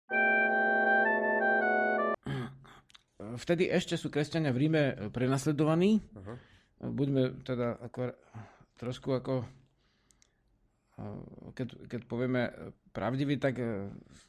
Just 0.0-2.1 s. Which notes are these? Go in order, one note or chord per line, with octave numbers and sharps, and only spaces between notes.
C#2 B2 A3 G5
G5
G5
A5
A5
G5
F#5
D5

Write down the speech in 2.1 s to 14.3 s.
vtedy ešte sú kresťania v Ríme prenasledovaní. Buďme teda ako, trošku ako keď, keď povieme pravdivý, tak eh,